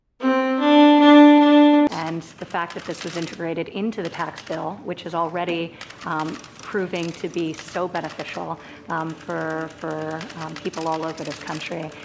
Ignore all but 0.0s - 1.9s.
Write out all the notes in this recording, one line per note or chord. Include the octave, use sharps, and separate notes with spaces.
C4
D4
D4
D4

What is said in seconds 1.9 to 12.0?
And the fact that this was integrated into the tax bill, which is already um, proving to be so beneficial um, for, for um, people all over this country